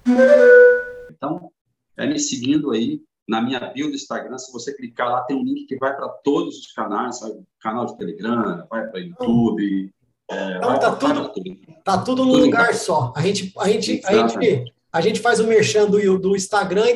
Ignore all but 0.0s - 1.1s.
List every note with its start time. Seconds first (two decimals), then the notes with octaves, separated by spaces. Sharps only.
0.06 B3
0.17 C5
0.27 D5
0.38 B4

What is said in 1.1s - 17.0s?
Então, é me seguindo aí na minha bio do Instagram, se você clicar lá, tem um link que vai para todos os canais, vai canal de Telegram, vai para YouTube. É, então, tá, tudo, tudo. tá tudo num lugar linkado. só. A gente, a, gente, a, gente, a gente faz o merchan do, do Instagram e